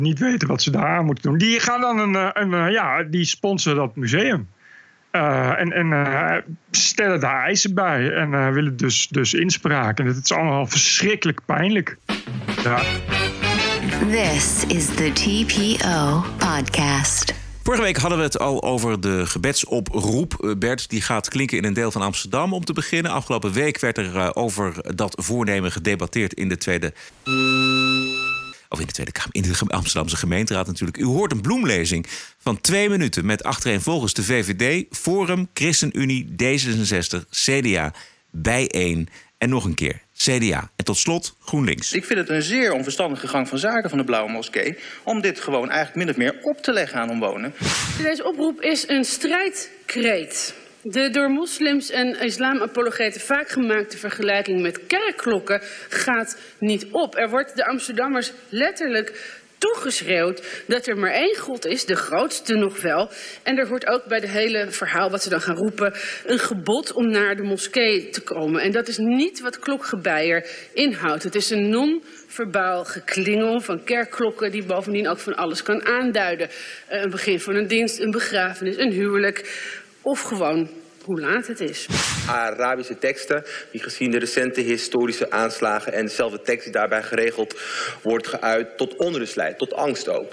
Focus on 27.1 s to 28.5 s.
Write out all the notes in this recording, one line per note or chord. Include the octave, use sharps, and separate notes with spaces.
C3 E6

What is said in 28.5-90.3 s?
of in de Tweede Kamer, in de Amsterdamse gemeenteraad natuurlijk. U hoort een bloemlezing van twee minuten met achtereenvolgens de VVD, Forum, ChristenUnie, D66, CDA, Bijeen en nog een keer CDA. En tot slot GroenLinks. Ik vind het een zeer onverstandige gang van zaken van de Blauwe Moskee... om dit gewoon eigenlijk min of meer op te leggen aan omwonenden. Deze oproep is een strijdkreet. De door moslims en islamapologeten vaak gemaakte vergelijking met kerkklokken gaat niet op. Er wordt de Amsterdammers letterlijk toegeschreeuwd dat er maar één God is, de grootste nog wel. En er hoort ook bij het hele verhaal wat ze dan gaan roepen... een gebod om naar de moskee te komen. En dat is niet wat klokgebeier inhoudt. Het is een non-verbaal geklingel van kerkklokken... die bovendien ook van alles kan aanduiden. Uh, een begin van een dienst, een begrafenis, een huwelijk... of gewoon hoe laat het is. Arabische teksten, die gezien de recente historische aanslagen en dezelfde tekst die daarbij geregeld wordt geuit, tot onrust leidt, tot angst ook.